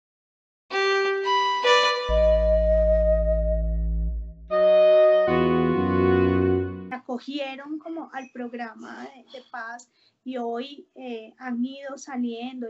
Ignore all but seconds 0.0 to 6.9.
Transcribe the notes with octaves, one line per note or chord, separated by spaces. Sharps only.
G4
B5
B4 D5
A1 D#5
F#3 D#5
E2 B3 F4 F#4
F#2